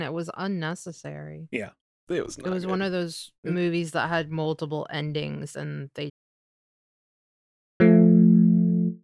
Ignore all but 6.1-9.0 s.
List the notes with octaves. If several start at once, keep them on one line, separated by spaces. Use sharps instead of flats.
F3 A3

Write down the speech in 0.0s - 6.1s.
It was unnecessary. Yeah, it was it was one of those It- movies that had multiple endings and they